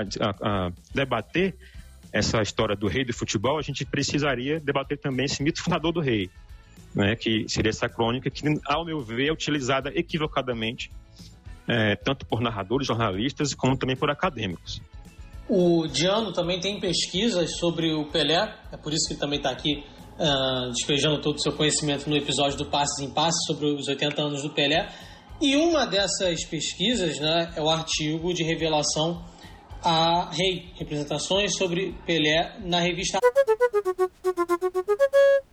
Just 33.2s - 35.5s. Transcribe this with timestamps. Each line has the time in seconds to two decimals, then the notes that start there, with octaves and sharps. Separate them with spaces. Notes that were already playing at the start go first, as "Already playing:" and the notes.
33.22 B4
33.36 C#5
33.47 A4
33.60 B4
33.73 G#4
33.85 F#4
33.98 F#4
34.25 F#4
34.37 F4
34.49 F4
34.62 F#4
34.74 F#4
34.88 G#4
34.99 C#5
35.13 C#5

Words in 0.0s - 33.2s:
a, a, debater essa história do rei do futebol, a gente precisaria debater também esse mito fundador do rei, né? Que seria essa crônica que, ao meu ver, é utilizada equivocadamente é, tanto por narradores, jornalistas, como também por acadêmicos. O Diano também tem pesquisas sobre o Pelé, é por isso que ele também está aqui uh, despejando todo o seu conhecimento no episódio do Passes em Passes sobre os 80 anos do Pelé. E uma dessas pesquisas né, é o artigo de revelação a Rei, representações sobre Pelé na revista